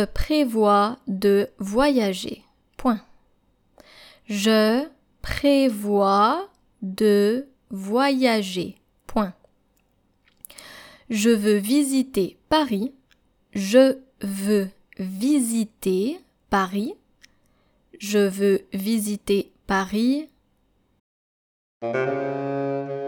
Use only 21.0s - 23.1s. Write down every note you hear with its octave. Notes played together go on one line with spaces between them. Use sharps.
A#2
C3
C#3
C#3